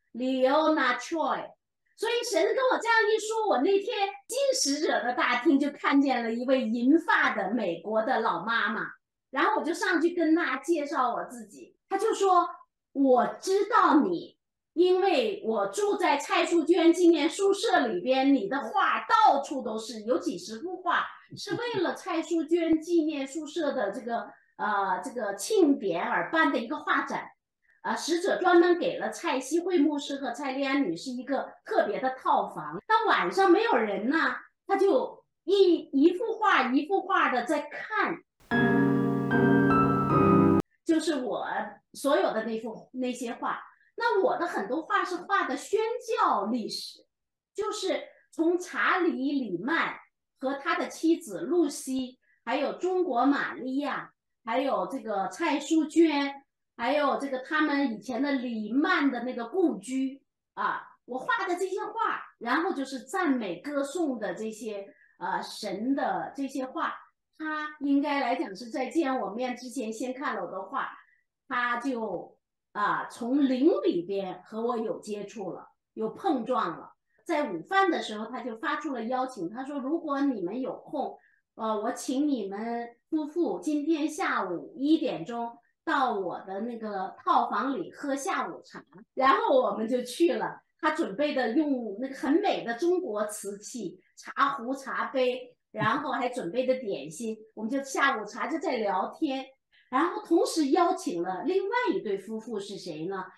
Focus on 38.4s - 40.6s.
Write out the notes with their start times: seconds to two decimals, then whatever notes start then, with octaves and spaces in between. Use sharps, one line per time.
38.51 C#3 G3 A#3 G#6
39.31 C#3 G3 A#3 G6
39.70 E6
40.10 G2 E3 G3 C#4 D#6